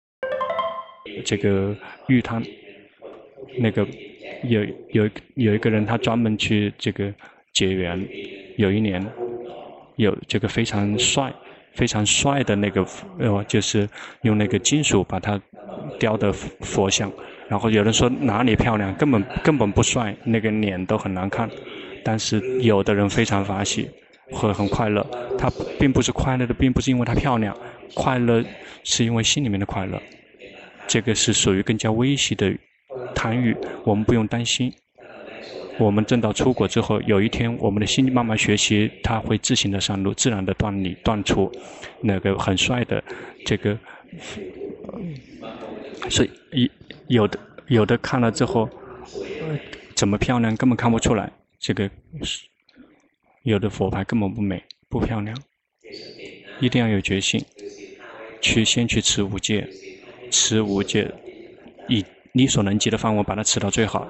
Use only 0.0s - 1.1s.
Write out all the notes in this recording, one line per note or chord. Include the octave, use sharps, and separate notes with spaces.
C5
D5
C6
E5
C6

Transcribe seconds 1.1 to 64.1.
这个欲贪。那个有有有一个人，他专门去这个。结缘，有一年，有这个非常帅、非常帅的那个，呃，就是用那个金属把它雕的佛像。然后有人说哪里漂亮，根本根本不帅，那个脸都很难看。但是有的人非常发喜，会很快乐。他并不是快乐的，并不是因为他漂亮，快乐是因为心里面的快乐。这个是属于更加微细的贪欲，我们不用担心。我们正到出果之后，有一天我们的心慢慢学习，它会自行的上路，自然的断离断除那个很帅的这个。所以有的有的看了之后，怎么漂亮根本看不出来，这个有的佛牌根本不美不漂亮，一定要有决心，去先去持五戒，持五戒以。你所能及的范围，把它持到最好。